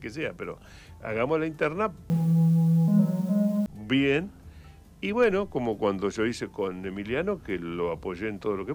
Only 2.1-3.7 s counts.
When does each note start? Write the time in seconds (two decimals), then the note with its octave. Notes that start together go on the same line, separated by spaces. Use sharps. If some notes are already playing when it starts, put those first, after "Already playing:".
Already playing: E3
2.88 G#3
2.99 F#3
3.23 F#3
3.29 G#3
3.49 G#3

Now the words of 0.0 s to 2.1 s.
que sea, pero hagamos la interna